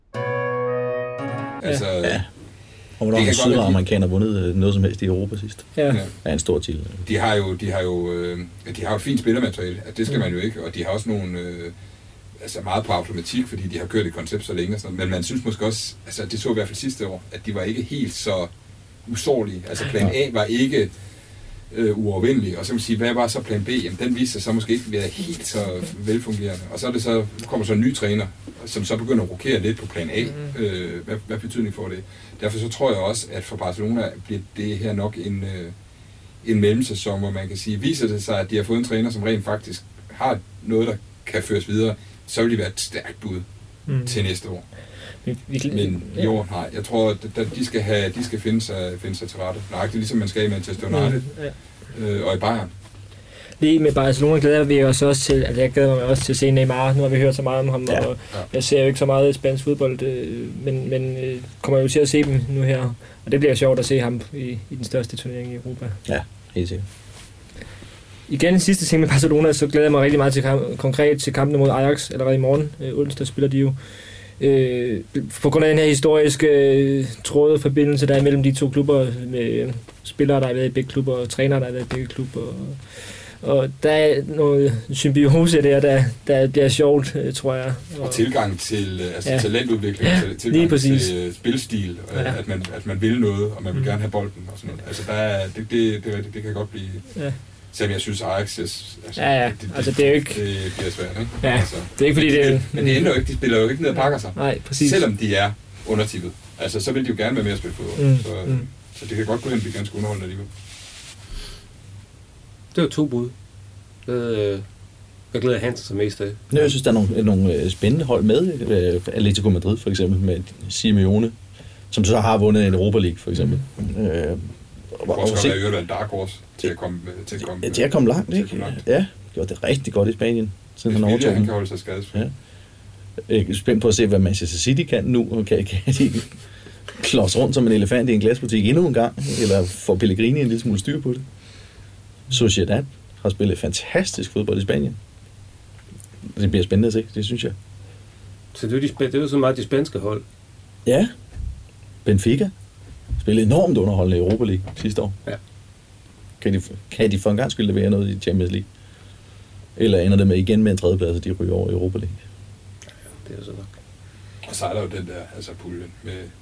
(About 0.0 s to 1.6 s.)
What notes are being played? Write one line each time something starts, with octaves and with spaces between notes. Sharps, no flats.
B2 C#5
D#5
C#3 C#5
B2
C#3